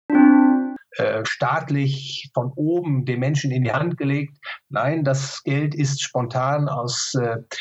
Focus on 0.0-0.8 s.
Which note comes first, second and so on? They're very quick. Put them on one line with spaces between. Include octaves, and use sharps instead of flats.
D4 F4 C4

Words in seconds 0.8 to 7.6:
äh, staatlich von oben den Menschen in die Hand gelegt. Nein, das Geld ist spontan aus äh,